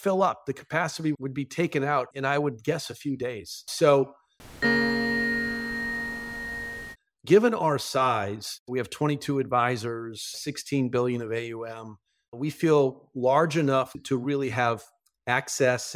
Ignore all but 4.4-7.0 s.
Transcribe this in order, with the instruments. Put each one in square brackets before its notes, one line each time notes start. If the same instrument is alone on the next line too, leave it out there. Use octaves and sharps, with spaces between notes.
[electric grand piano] C#3 A#3 [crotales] A#6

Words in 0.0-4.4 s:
fill up. The capacity would be taken out in, I would guess, a few days. So,